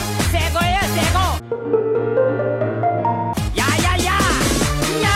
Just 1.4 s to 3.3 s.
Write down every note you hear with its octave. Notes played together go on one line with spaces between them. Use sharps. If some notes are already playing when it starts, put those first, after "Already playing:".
Already playing: A#2
A#4
A3 D4 G4
A4
A#2 A#4
C5
A3 D4 G4
D5
A2 D#5
F5
F3 A#3
A#5